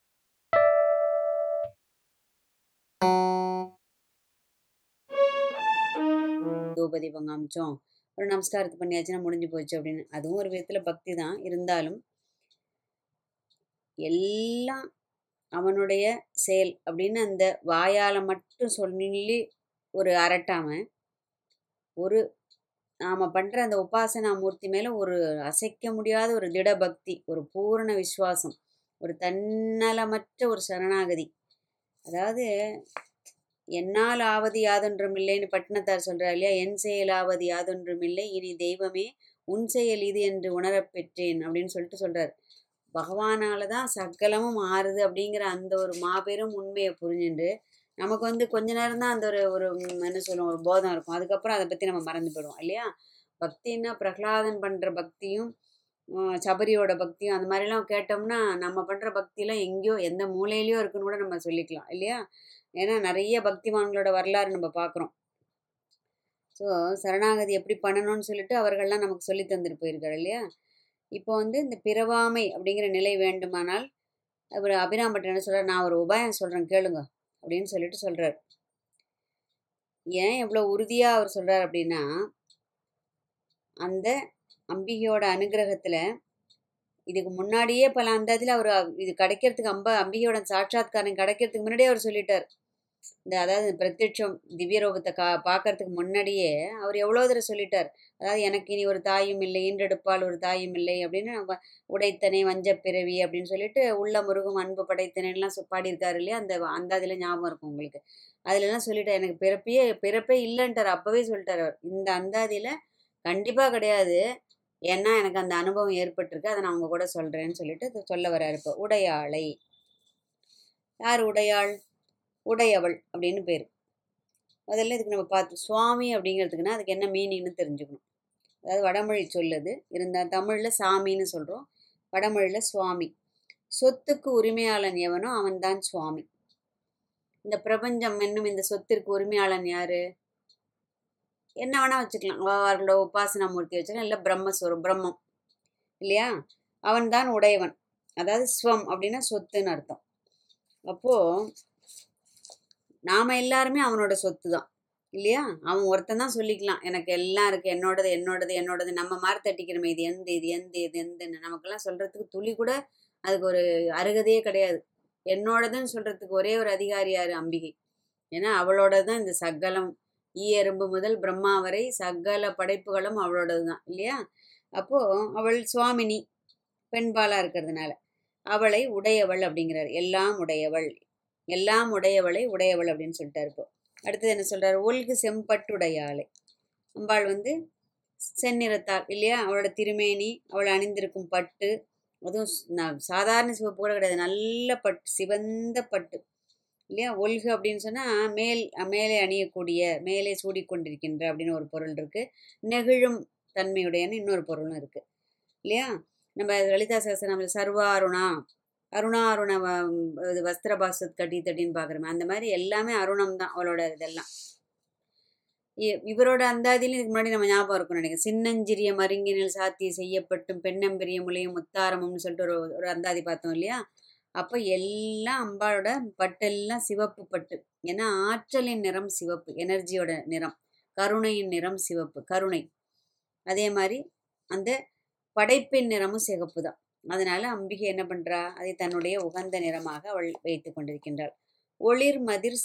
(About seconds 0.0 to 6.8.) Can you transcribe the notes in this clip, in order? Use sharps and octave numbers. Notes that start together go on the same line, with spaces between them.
D5 E5
F#3
C#5
A5
D#4
E3